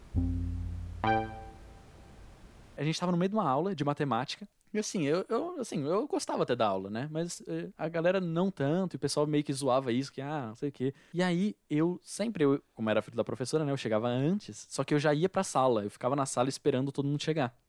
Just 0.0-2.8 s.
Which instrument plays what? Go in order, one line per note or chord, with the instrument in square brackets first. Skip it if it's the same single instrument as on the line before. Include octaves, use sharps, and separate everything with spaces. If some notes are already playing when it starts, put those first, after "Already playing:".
[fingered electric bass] G#1 F2 C4
[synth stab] A2 G5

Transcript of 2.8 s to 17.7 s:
a gente tava no meio de uma aula de matemática e assim, eu, eu, assim, eu gostava até da aula, né? Mas é, a galera não tanto, e o pessoal meio que zoava isso, que ah, não sei o quê. E aí, eu sempre, eu, como era filho da professora, né? Eu chegava antes, só que eu já ia pra sala, eu ficava na sala esperando todo mundo chegar.